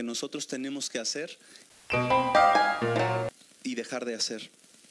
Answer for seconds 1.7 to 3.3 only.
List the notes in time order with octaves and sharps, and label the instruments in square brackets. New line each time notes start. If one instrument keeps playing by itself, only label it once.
[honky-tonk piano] B2 D7 E7
[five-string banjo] C4 [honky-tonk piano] B5
[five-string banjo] G4 [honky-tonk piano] D#5 F5
[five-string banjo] G#5
[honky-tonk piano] A#2
[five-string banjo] F3 F#3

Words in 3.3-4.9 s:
y dejar de hacer.